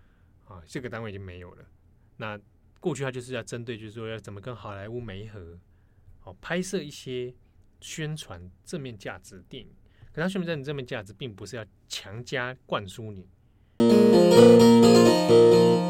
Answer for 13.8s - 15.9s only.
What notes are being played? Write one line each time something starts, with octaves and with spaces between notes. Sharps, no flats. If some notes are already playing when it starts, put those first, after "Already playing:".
Already playing: A#2
G#3
F3
A#4
A#2 B4
A#2 A#4
F3 G#4
F4
F3 D#4
A#2
F3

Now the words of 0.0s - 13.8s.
啊，这个单位已经没有了。那过去他就是要针对，就是说要怎么跟好莱坞媒合，哦，拍摄一些。宣传正面价值电影，可他宣传正面价值，并不是要强加灌输你